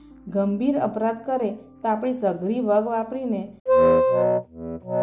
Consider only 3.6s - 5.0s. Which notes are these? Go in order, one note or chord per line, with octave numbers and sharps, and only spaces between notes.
E2 C5
B2 F#3
E2
B2 F#3